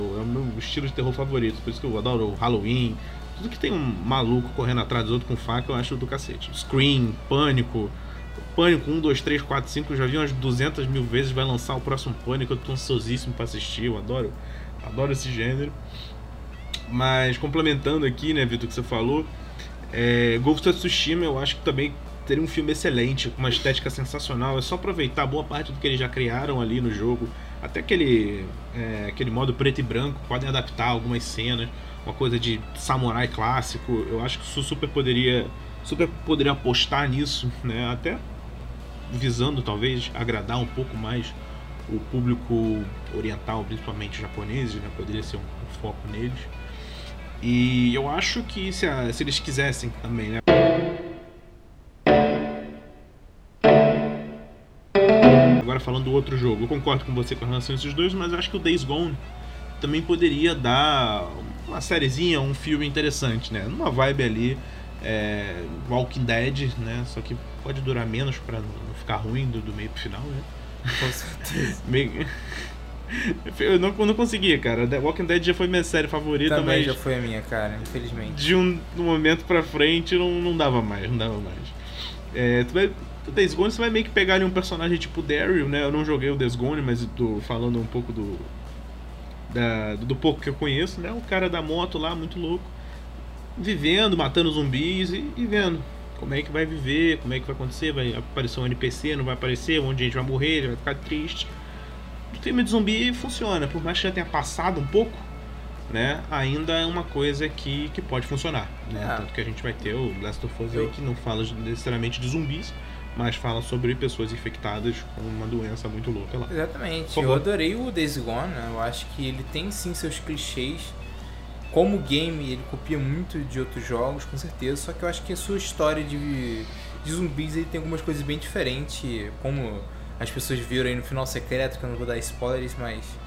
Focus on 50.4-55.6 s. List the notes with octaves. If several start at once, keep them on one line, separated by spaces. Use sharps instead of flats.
F2 E3 F3
D2 D3
D2 D3 A3
G3
A3
E2 C3 E3 B3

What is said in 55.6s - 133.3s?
agora falando do outro jogo, eu concordo com você com relação a esses dois, mas eu acho que o Days Gone também poderia dar uma sériezinha, um filme interessante, né? Numa vibe ali, é, Walking Dead, né? Só que pode durar menos para não ficar ruim do, do meio pro final, né? Com certeza. meio... Eu não, não conseguia, cara. The Walking Dead já foi minha série favorita, Também mas. já foi a minha, cara, infelizmente. De um, um momento pra frente não, não dava mais, não dava mais. É, tu vai, o Days Gone você vai meio que pegar ali um personagem tipo Daryl, né? Eu não joguei o Days Gone, mas tô falando um pouco do, da, do, pouco que eu conheço, né? O cara da moto lá, muito louco, vivendo, matando zumbis e, e, vendo como é que vai viver, como é que vai acontecer, vai aparecer um NPC, não vai aparecer, onde a gente vai morrer, vai ficar triste. O tema de zumbi funciona, por mais que já tenha passado um pouco, né, ainda é uma coisa que, que pode funcionar. Né? É. Tanto que a gente vai ter o Last of Us aí que não fala necessariamente de zumbis, mas fala sobre pessoas infectadas com uma doença muito louca lá. Exatamente. Eu adorei o Days Gone, né? eu acho que ele tem sim seus clichês. Como game, ele copia muito de outros jogos, com certeza, só que eu acho que a sua história de, de zumbis ele tem algumas coisas bem diferentes, como as pessoas viram aí no final secreto, que eu não vou dar spoilers, mas